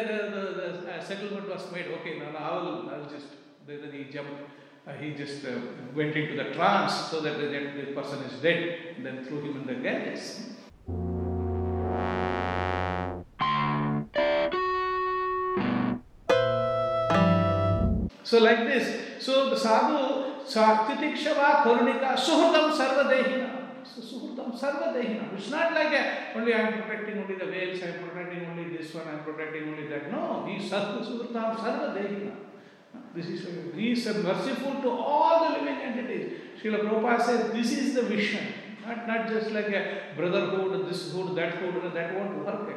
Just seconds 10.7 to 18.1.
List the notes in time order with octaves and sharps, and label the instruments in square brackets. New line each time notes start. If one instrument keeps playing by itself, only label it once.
[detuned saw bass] F2 [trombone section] A#3 F#4
[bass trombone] F#2
[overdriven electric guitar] D2 C6
E4 D5
F#4
G2 B2
[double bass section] A#2 [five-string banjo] B4 C5 [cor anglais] E5
[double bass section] G2 F3 [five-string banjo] E3 G3
[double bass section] F1 B1 A#2